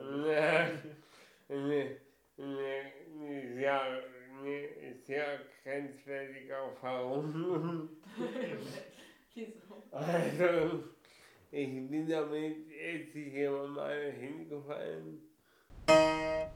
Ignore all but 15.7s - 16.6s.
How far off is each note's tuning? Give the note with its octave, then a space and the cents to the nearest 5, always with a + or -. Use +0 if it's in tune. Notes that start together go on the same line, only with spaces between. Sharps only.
D#3 +25 D#4 +20 C6 +0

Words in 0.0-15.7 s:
Eine, eine, eine sehr, eine sehr grenzwertige Erfahrung. Wieso? Also, ich bin damit jetzt hier mal hingefallen.